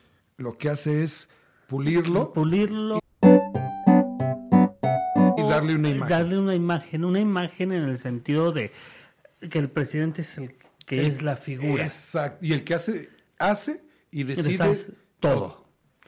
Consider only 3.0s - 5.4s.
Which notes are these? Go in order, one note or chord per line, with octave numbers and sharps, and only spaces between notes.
F#3 B3 D4 A5
C3 G5
F#3 B3 D4
C3
F#3 B3 D4
C3 F#5
F#3 B3 D4